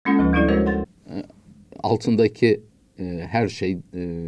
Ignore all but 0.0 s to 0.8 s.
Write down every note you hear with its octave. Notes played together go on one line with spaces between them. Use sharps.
G#3 A#3 C#4 F4 A4 F#5
D2 F3 D#4 B4
G3 D4 E4 A4 D5
G#3 F#4 A#4 C5 C#5 D#5
A4 F#5 C6 A6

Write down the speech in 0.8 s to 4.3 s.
E, altındaki e, her şey